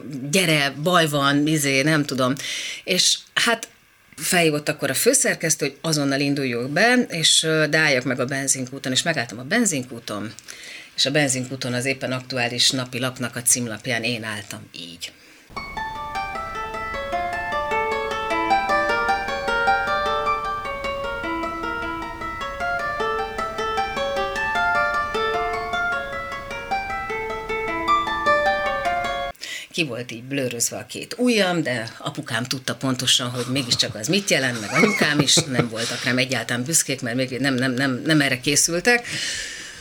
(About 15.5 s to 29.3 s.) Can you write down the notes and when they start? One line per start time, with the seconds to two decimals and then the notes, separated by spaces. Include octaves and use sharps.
15.56 C#6
15.77 A5
15.95 D5
16.15 G5
16.35 E5
16.55 A4
16.74 E5
16.94 C#5
17.12 F4
17.33 A5
17.52 D5
17.71 A4
17.91 C#5
18.11 A4
18.30 E4
18.50 G5
18.69 D5
18.89 A#4
19.08 G5
19.28 C#5
19.48 A#4
19.67 G5
19.87 D5
20.06 A4
20.26 D6
20.45 G5
20.65 C#5
20.84 C#5
21.04 A#4
21.23 E4
21.43 E5
21.63 A#4
21.82 E4
22.02 A#5
22.21 E5
22.41 C#5
22.60 F5
22.79 D5
23.00 A4
23.18 G5
23.38 E5
23.58 A4
23.77 G5
23.96 C#5
24.16 G4
24.36 A5
24.55 F5
24.75 D5
24.94 D5
25.14 A4
25.34 F4
25.53 C#6
25.73 F5
25.92 C#5
26.12 E5
26.32 C#5
26.51 A#4
26.71 G5
26.90 E5
27.10 A4
27.30 E5
27.49 A4
27.68 E4
27.88 D6
28.07 A5
28.26 D5
28.46 G5
28.66 C#5
28.85 F4
29.04 C#5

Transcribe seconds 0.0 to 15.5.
gyere, baj van, izé, nem tudom. És hát felhívott akkor a főszerkesztő, hogy azonnal induljunk be, és álljak meg a benzinkúton, és megálltam a benzinkúton, és a benzinkúton az éppen aktuális napi lapnak a címlapján én álltam így.